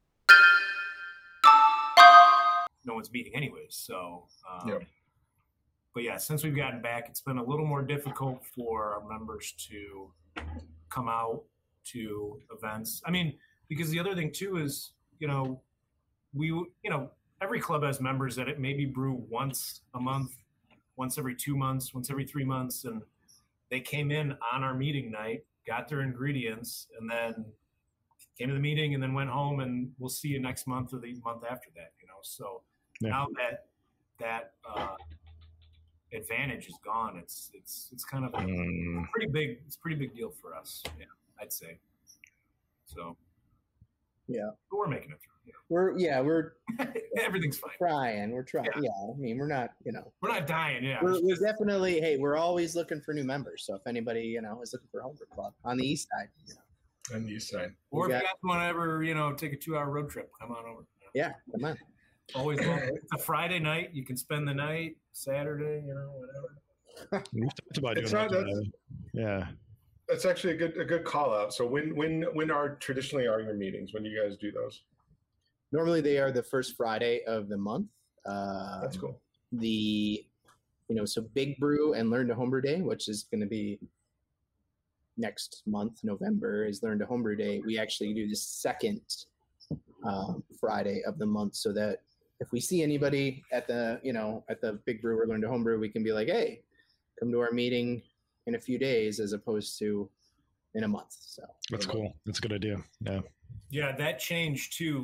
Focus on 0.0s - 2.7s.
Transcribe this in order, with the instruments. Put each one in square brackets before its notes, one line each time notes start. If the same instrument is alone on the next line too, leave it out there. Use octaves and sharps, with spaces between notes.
[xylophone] F6 G6 A6 D#7 G7
A5 D6 E6
F5 C6 C#6 D#6 G6